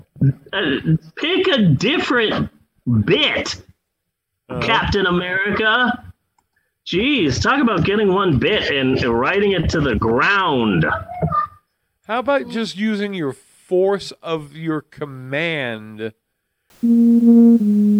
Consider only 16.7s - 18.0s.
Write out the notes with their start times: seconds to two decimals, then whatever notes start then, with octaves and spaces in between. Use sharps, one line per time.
16.83 A#3
17.21 A#3
17.60 G#3